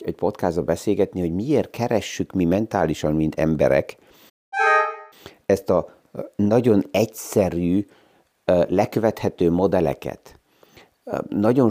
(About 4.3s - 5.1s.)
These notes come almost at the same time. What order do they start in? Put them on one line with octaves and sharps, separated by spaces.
G5 G#5 A4 G#4 D#5